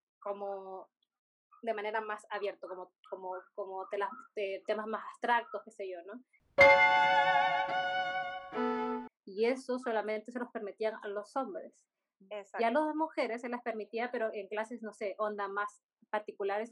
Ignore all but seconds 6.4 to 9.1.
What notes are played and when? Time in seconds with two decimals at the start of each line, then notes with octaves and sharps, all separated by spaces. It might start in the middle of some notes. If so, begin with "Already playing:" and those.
6.58 C#5 F#5 A5 C7
7.70 F#5
8.53 B3 A4